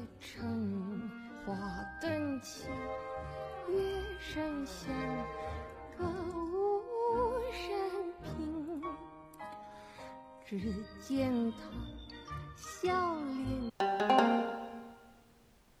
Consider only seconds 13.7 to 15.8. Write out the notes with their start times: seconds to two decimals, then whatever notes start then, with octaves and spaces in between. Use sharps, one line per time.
13.80 G3
14.00 G#3
14.10 C4
14.18 A#3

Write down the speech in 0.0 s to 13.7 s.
城，花灯起，月声响，歌舞升平。只见他笑脸